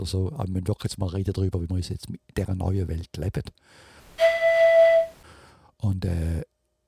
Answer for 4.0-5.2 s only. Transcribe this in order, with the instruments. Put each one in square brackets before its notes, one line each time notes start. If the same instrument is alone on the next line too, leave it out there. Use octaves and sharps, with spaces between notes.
[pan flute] E5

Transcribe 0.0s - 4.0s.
oder so, aber wir müssen wirklich jetzt mal reden darüber, wie wir uns jetzt in dieser neuen Welt leben.